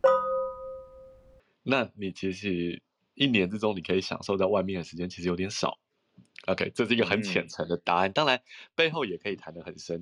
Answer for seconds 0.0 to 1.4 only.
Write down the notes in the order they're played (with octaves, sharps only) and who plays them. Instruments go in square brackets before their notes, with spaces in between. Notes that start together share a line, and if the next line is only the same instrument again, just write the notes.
[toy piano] C5 B5 D#6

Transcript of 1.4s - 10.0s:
那你其实一年之中你可以享受在外面的时间其实有点少。OK，这是一个很浅层的答案，当然 背后也可以谈得很深。